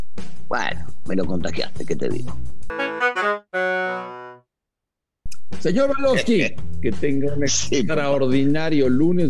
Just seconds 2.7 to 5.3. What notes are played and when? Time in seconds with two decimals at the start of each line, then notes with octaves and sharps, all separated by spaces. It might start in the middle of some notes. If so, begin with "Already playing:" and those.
Already playing: A2 E3
2.79 C#4
3.00 B3
3.16 F#3
3.22 G#3
3.54 F#3
3.86 B2